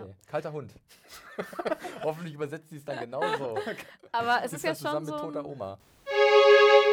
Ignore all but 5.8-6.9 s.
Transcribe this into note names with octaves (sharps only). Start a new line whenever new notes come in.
G#4 C#5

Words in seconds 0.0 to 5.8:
Idee. Kalter Hund. Hoffentlich übersetzt sie es dann genauso. Aber es ist ja zusammen schon mit so. toter Ein, Oma.